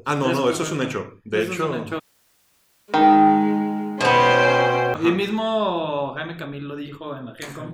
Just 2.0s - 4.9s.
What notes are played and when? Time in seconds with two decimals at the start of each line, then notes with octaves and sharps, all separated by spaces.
2.94 D#3 G#3
4.00 B2 B3 C#4 C5 G5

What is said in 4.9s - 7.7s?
ajá. Y mismo Jaime Camil lo dijo en la Gen Con.